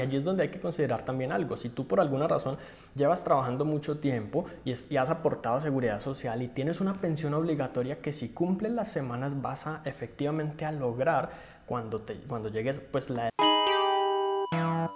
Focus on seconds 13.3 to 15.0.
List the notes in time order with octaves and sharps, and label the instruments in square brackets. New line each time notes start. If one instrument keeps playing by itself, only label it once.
[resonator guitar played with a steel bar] D#4 G#4 [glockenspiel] B5 F#7
[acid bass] G4
[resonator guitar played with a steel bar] G2 [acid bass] E3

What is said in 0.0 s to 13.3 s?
Y allí es donde hay que considerar también algo. Si tú por alguna razón llevas trabajando mucho tiempo y, has aportado seguridad social y tienes una pensión obligatoria que si cumples las semanas vas a efectivamente a lograr cuando, te, cuando llegues pues la